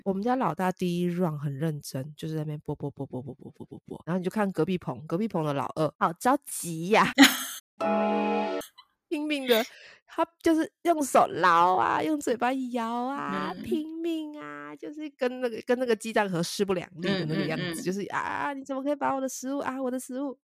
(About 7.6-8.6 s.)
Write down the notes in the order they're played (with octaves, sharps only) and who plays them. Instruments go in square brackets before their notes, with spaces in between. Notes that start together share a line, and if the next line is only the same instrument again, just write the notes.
[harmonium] G#3 [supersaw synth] D4 F#4 A#4 [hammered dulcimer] E5 [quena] G#5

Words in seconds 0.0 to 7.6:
我们家老大第一 round 很认真，就是在那边啵啵啵啵啵啵啵啵啵，然后你就看隔壁棚，隔壁棚的老二好着急呀、